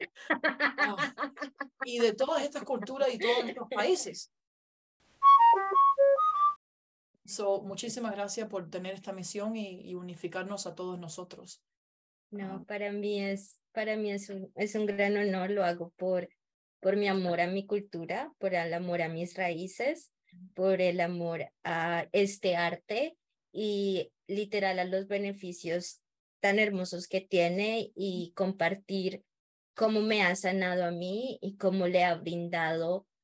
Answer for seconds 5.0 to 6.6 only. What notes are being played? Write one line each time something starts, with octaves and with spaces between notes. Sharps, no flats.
C#6
A#5
G4
C#6
C#5
D#6
D6